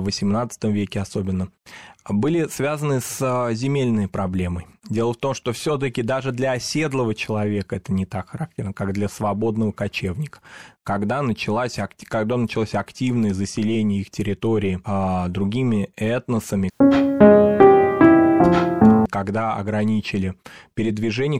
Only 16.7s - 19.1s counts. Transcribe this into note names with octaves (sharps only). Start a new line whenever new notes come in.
C#4
G#3
G4
E4
F3
A2